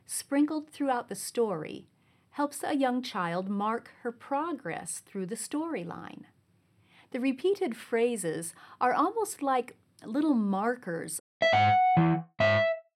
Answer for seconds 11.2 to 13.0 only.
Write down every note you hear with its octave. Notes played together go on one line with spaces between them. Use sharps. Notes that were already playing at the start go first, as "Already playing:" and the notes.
E5
G#2 F#5
E3
G#2 E5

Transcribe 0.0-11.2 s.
sprinkled throughout the story helps a young child mark her progress through the storyline. The repeated phrases are almost like little markers